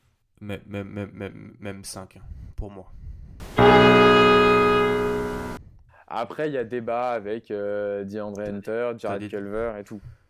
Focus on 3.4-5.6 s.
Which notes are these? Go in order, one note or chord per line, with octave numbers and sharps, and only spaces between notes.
B1 G#4